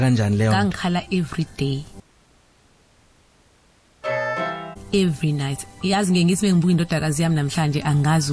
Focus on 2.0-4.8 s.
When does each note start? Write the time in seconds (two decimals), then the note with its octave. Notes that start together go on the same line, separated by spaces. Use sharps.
4.04 B2 A4 C#5 D#5 E6
4.37 E3 G3 C5 E5 F5 E6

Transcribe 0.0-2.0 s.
kanjani leyo nto? ngangikhala every day